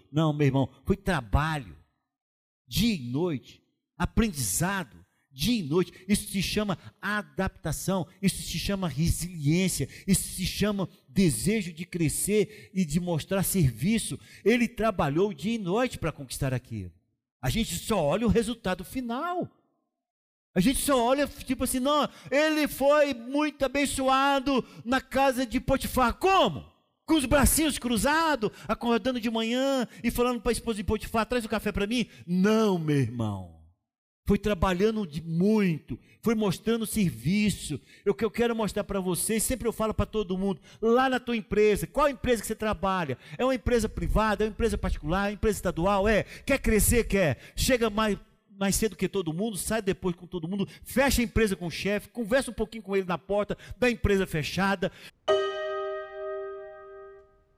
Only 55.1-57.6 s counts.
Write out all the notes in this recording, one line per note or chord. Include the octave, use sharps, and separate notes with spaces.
G4 D#5 F#7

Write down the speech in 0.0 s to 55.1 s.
Não, meu irmão, foi trabalho, dia e noite, aprendizado, dia e noite. Isso se chama adaptação, isso se chama resiliência, isso se chama desejo de crescer e de mostrar serviço. Ele trabalhou dia e noite para conquistar aquilo. A gente só olha o resultado final. A gente só olha, tipo assim, não, ele foi muito abençoado na casa de Potifar. Como? Com os bracinhos cruzados, acordando de manhã e falando para a esposa de Potifar: traz o café para mim? Não, meu irmão. Foi trabalhando de muito, foi mostrando serviço. O que eu quero mostrar para vocês, sempre eu falo para todo mundo, lá na tua empresa, qual empresa que você trabalha? É uma empresa privada, é uma empresa particular, é uma empresa estadual? É? Quer crescer? Quer? Chega mais mais cedo que todo mundo, sai depois com todo mundo, fecha a empresa com o chefe, conversa um pouquinho com ele na porta da empresa fechada,